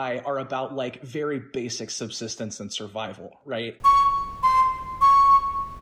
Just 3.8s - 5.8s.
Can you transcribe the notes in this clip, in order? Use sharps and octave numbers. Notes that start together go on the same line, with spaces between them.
C#6
C6
C#6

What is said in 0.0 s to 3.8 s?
are about like very basic subsistence and survival, right?